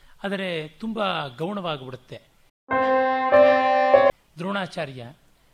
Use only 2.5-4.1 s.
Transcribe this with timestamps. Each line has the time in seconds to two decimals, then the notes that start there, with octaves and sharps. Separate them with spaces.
2.70 C4 C5
3.32 C4 D5
3.94 C#5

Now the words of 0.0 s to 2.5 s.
ಆದರೆ ತುಂಬ ಗೌಣವಾಗಿಬಿಡುತ್ತೆ.